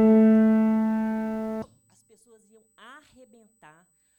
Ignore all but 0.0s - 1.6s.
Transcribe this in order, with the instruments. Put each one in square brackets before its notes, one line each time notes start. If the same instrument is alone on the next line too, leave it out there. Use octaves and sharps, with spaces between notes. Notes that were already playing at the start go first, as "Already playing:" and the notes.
Already playing: [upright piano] A3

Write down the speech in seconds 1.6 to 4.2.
as pessoas iam arrebentar,